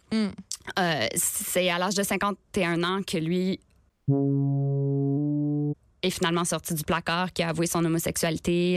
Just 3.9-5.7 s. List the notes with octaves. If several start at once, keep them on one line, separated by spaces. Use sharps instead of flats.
C#3
D3